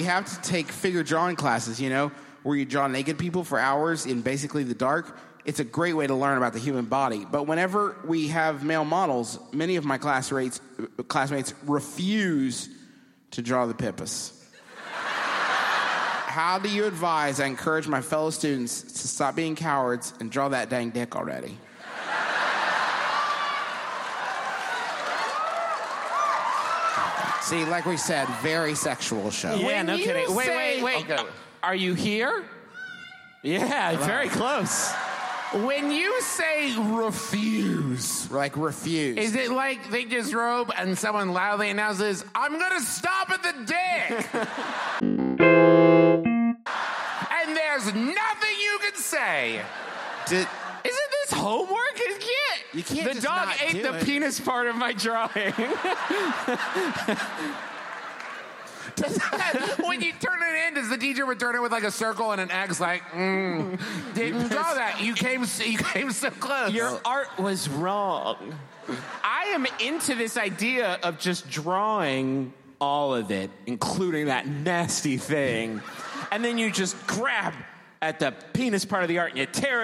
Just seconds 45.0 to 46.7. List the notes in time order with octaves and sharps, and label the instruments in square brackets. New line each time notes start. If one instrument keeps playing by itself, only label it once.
[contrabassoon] G1
C2
[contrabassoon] E3 [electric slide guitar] F4 G#4 C5
[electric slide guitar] A#3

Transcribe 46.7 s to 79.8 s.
and there's nothing you can say. Did- Isn't this homework? You can't. You can't The just dog not ate do the it. penis part of my drawing. when you turn it in, does the teacher return it with like a circle and an X? Like, mm, didn't draw that. You came, so- you came so close. Your art was wrong. I am into this idea of just drawing all of it, including that nasty thing. And then you just grab at the penis part of the art and you tear